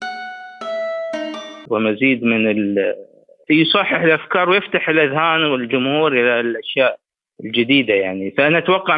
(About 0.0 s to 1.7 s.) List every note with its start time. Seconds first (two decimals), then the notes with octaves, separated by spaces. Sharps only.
0.02 F#5
0.61 E5
1.13 D#4
1.34 D6